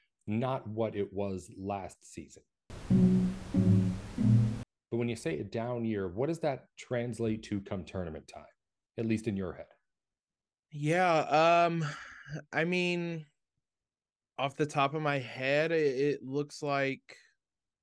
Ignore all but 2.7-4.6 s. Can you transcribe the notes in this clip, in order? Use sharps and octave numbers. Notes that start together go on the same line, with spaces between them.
B2 F#3 C#4
G#2 F#3 C#4
A#2 G#3 B3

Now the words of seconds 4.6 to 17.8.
But when you say a down year, what does that translate to come tournament time, at least in your head? Yeah. Um, I mean, off the top of my head, it, it looks like